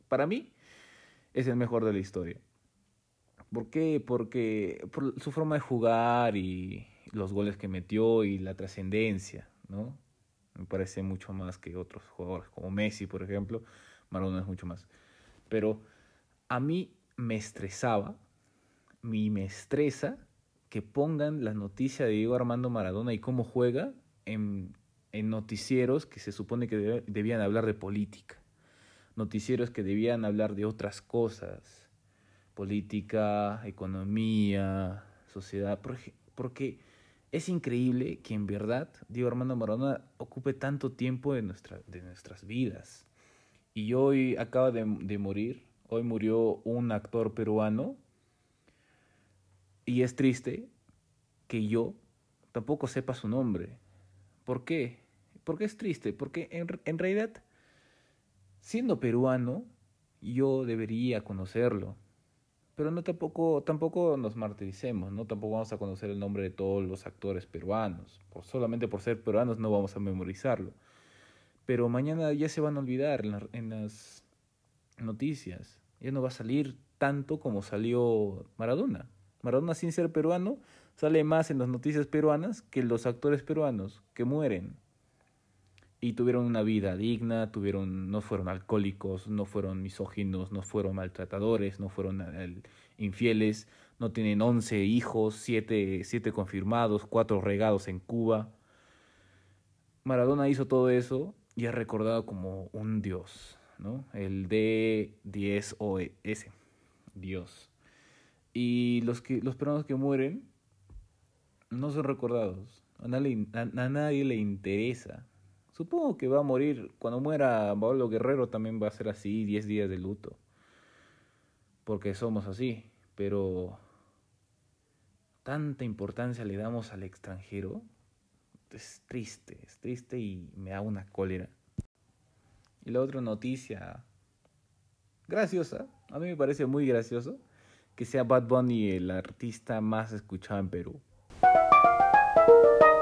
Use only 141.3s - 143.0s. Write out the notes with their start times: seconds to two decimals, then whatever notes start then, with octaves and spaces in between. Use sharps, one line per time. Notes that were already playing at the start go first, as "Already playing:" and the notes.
141.43 F#5
141.55 E5
141.72 D6
141.84 F5
142.00 G5
142.14 G#5
142.36 E5
142.48 A#4
142.64 D5
142.81 D#5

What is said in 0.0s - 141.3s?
para mí, es el mejor de la historia. ¿Por qué? Porque por su forma de jugar y los goles que metió y la trascendencia, ¿no? Me parece mucho más que otros jugadores, como Messi, por ejemplo. Maradona es mucho más. Pero a mí me estresaba, y me estresa que pongan la noticia de Diego Armando Maradona y cómo juega en, en noticieros que se supone que debían hablar de política. Noticieros que debían hablar de otras cosas. Política, economía, sociedad. Porque es increíble que en verdad Diego Armando Maradona ocupe tanto tiempo de, nuestra, de nuestras vidas. Y hoy acaba de, de morir, hoy murió un actor peruano y es triste que yo tampoco sepa su nombre. ¿Por qué? ¿Por qué es triste? Porque en, realidad, siendo peruano, yo debería conocerlo pero no tampoco, tampoco nos martiricemos, ¿no? Tampoco vamos a conocer el nombre de todos los actores peruanos. Por, solamente por ser peruanos no vamos a memorizarlo. Pero mañana ya se van a olvidar en las noticias. Ya no va a salir tanto como salió Maradona. Maradona sin ser peruano sale más en las noticias peruanas que los actores peruanos que mueren y tuvieron una vida digna, tuvieron, no fueron alcohólicos, no fueron misóginos, no fueron maltratadores, no fueron infieles, no tienen once hijos, siete, siete confirmados, cuatro regados en Cuba. Maradona hizo todo eso y es recordado como un dios, ¿no? El D10OS, Dios. Y los, que, los peruanos que mueren no son recordados. A nadie, a nadie le interesa Supongo que va a morir, cuando muera Pablo Guerrero también va a ser así, 10 días de luto. Porque somos así, pero tanta importancia le damos al extranjero. Es triste, es triste y me da una cólera. Y la otra noticia graciosa, a mí me parece muy gracioso que sea Bad Bunny el artista más escuchado en Perú.